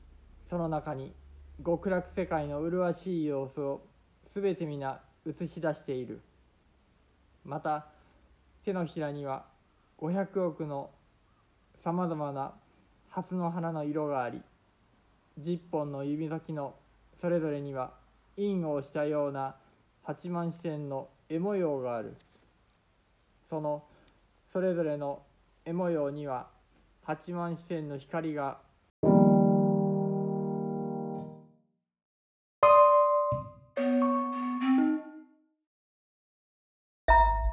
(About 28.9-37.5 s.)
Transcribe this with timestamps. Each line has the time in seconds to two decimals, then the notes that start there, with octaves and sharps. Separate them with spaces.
29.03 D#3 F3 G3 A#3
32.63 D5 C6 D#6
33.77 B3 C#5
34.02 C#6
34.33 B3
34.61 C4
34.78 D#4
37.08 G#1 E5 A#5